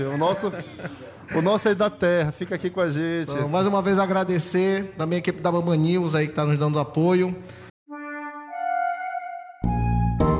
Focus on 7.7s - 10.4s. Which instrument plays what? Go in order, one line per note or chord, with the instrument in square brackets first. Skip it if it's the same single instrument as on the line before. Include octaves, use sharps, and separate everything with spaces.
[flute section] D4
F5 F#5
[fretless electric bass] A#1 [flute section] G#5
[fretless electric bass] D#2 D#3 [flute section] A4 C6 E6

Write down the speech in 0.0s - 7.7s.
O nosso. O nosso é da terra, fica aqui com a gente. Então, mais uma vez agradecer também a equipe da Bamba News aí que está nos dando apoio.